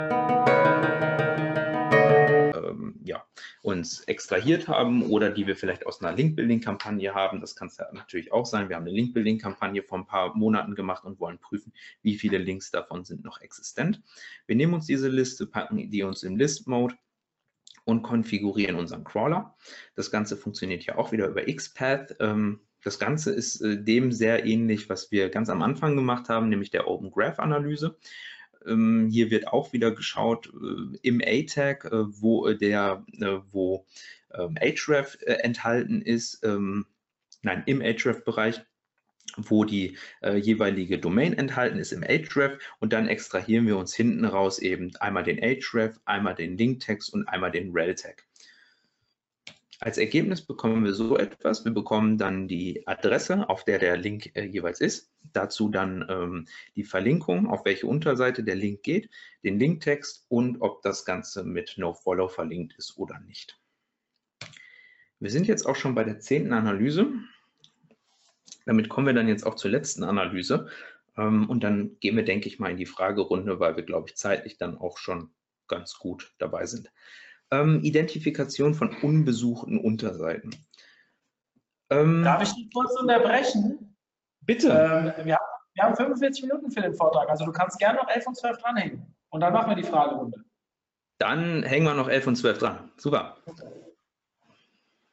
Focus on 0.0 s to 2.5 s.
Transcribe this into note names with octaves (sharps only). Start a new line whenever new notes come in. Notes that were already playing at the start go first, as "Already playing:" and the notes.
Already playing: D#3
B3
B3
D#3 B4 C#5
D#3
D#3
D#3
D#3
D#3
D#3
B3
D3 C#5 D#5
D3
D3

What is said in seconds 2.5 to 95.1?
ähm, ja, uns extrahiert haben oder die wir vielleicht aus einer Link-Building-Kampagne haben. Das kann es ja natürlich auch sein. Wir haben eine Link-Building-Kampagne vor ein paar Monaten gemacht und wollen prüfen, wie viele Links davon sind noch existent. Wir nehmen uns diese Liste, packen die uns im List-Mode und konfigurieren unseren Crawler. Das Ganze funktioniert ja auch wieder über XPath. Ähm, das Ganze ist äh, dem sehr ähnlich, was wir ganz am Anfang gemacht haben, nämlich der Open Graph Analyse. Ähm, hier wird auch wieder geschaut äh, im A-Tag, äh, wo äh, der, äh, wo ähm, Href äh, enthalten ist, ähm, nein, im Href-Bereich wo die äh, jeweilige Domain enthalten ist im Href und dann extrahieren wir uns hinten raus eben einmal den Href, einmal den Linktext und einmal den Rel-Tag. Als Ergebnis bekommen wir so etwas. Wir bekommen dann die Adresse, auf der der Link äh, jeweils ist. Dazu dann ähm, die Verlinkung, auf welche Unterseite der Link geht, den Linktext und ob das Ganze mit NoFollow verlinkt ist oder nicht. Wir sind jetzt auch schon bei der zehnten Analyse. Damit kommen wir dann jetzt auch zur letzten Analyse. Ähm, und dann gehen wir, denke ich mal, in die Fragerunde, weil wir, glaube ich, zeitlich dann auch schon ganz gut dabei sind ähm, Identifikation von unbesuchten Unterseiten. Ähm, Darf ich dich kurz unterbrechen? Bitte. Ähm, wir, haben, wir, haben, 45 Minuten für den Vortrag, also du kannst gerne noch 11 und 12 dranhängen. Und dann machen wir die Fragerunde. Dann hängen wir noch 11 und 12 dran. Super.